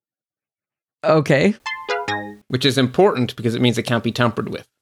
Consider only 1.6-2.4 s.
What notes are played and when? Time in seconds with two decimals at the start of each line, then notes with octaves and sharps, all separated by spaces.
1.66 A5 C6
1.89 G#4 B4 F5
2.08 G#2 G#5 A#6